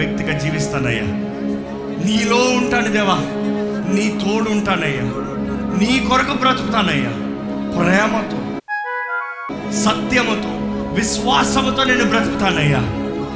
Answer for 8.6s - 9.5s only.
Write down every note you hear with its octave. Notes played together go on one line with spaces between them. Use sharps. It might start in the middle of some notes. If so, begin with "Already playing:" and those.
G#5
B4
F5
C#6